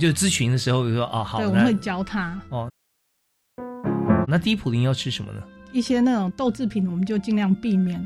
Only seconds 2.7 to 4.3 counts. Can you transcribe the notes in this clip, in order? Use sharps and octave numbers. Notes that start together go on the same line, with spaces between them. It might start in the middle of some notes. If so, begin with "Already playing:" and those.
B3
G#2 C#3 F3
F2 A2 G#3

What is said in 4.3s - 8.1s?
那低普林要吃什么呢？一些那种豆制品，我们就尽量避免。